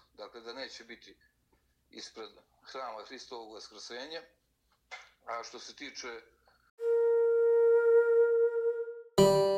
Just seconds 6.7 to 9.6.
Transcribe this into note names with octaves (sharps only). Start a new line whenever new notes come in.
A#4
G3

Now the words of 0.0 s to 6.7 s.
dakle da neće biti ispred hrama Hristovog vaskrsenja. A što se tiče e,